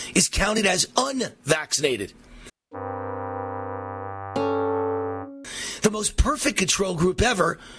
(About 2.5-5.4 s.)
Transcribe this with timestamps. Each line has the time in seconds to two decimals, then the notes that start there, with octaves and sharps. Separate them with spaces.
2.73 G2 C4 A#4 B4
4.36 C#4 A4